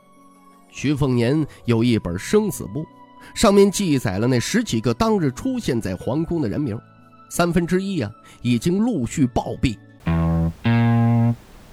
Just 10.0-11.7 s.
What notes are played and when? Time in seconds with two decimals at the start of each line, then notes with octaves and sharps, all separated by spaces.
10.07 E2
10.65 A#2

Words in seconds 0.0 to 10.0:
徐凤年有一本生死簿。上面记载了那十几个当日出现在皇宫的人名，三分之一啊已经陆续暴毙，